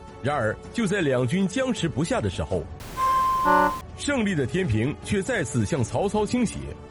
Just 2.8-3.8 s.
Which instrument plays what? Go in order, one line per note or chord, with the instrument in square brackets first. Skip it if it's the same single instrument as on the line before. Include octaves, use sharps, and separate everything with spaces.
[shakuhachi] C6
[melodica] F#3 D4